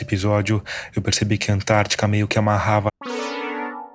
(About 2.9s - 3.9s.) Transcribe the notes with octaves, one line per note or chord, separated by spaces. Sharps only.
B3 C#4 D4 A4 A#4